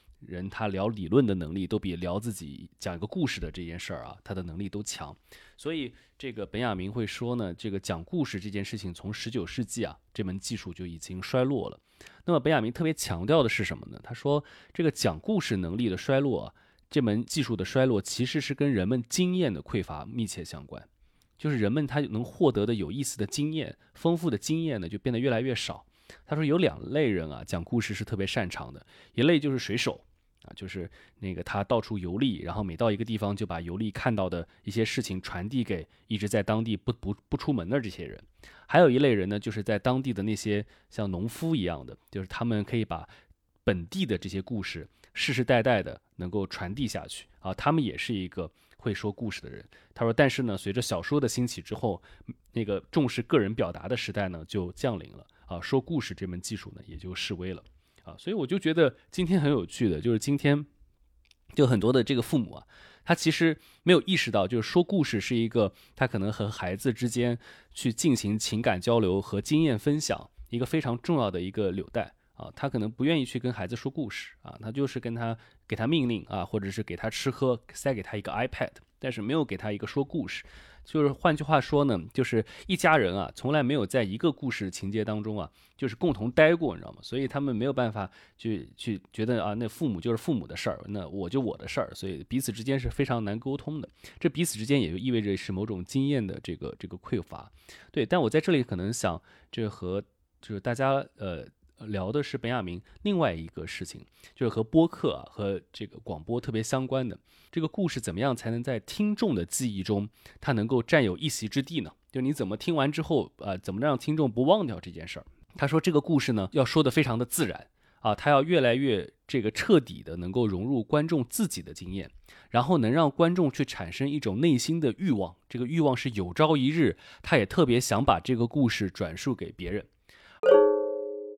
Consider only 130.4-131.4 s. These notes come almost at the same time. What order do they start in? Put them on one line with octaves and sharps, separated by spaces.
A4 C5 C#5 G#4 D#4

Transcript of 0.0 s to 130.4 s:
人他聊理论的能力都比聊自己讲一个故事的这件事儿啊，他的能力都强。所以这个本雅明会说呢，这个讲故事这件事情从十九世纪啊，这门技术就已经衰落了。那么本雅明特别强调的是什么呢？他说这个讲故事能力的衰落啊，这门技术的衰落其实是跟人们经验的匮乏密切相关，就是人们他能获得的有意思的经验、丰富的经验呢，就变得越来越少。他说有两类人啊，讲故事是特别擅长的，一类就是水手。啊，就是那个他到处游历，然后每到一个地方就把游历看到的一些事情传递给一直在当地不不不出门的这些人。还有一类人呢，就是在当地的那些像农夫一样的，就是他们可以把本地的这些故事世世代代的能够传递下去啊。他们也是一个会说故事的人。他说，但是呢，随着小说的兴起之后，那个重视个人表达的时代呢就降临了啊，说故事这门技术呢也就式微了。啊，所以我就觉得今天很有趣的，就是今天就很多的这个父母啊，他其实没有意识到，就是说故事是一个他可能和孩子之间去进行情感交流和经验分享一个非常重要的一个纽带啊，他可能不愿意去跟孩子说故事啊，他就是跟他 给他命令啊，或者是给他吃喝，塞给他一个 iPad，但是没有给他一个说故事。就是换句话说呢，就是一家人啊，从来没有在一个故事情节当中啊，就是共同待过，你知道吗？所以他们没有办法去去觉得啊，那父母就是父母的事儿，那我就我的事儿，所以彼此之间是非常难沟通的。这彼此之间也就意味着是某种经验的这个这个匮乏。对，但我在这里可能想，这和就是大家呃。聊的是本雅明另外一个事情，就是和播客啊和这个广播特别相关的这个故事，怎么样才能在听众的记忆中，它能够占有一席之地呢？就你怎么听完之后，呃，怎么让听众不忘掉这件事儿？他说这个故事呢，要说的非常的自然啊，他要越来越这个彻底的能够融入观众自己的经验，然后能让观众去产生一种内心的欲望，这个欲望是有朝一日，他也特别想把这个故事转述给别人。